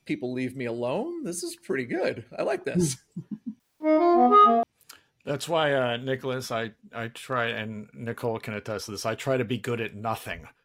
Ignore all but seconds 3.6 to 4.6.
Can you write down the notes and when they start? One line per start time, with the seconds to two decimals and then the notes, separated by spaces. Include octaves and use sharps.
3.83 D#4
3.99 F4
4.15 B3
4.30 G#4
4.45 A#3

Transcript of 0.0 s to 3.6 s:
People leave me alone. This is pretty good. I like this.